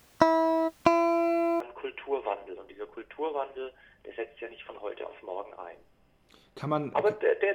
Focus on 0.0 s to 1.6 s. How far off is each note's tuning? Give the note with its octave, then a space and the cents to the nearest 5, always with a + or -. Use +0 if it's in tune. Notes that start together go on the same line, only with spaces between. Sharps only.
E4 -25
E4 +40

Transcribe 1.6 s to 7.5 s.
ein Kulturwandel und dieser Kulturwandel, der setzt ja nicht von heute auf morgen ein. Kann man, Aber der, der,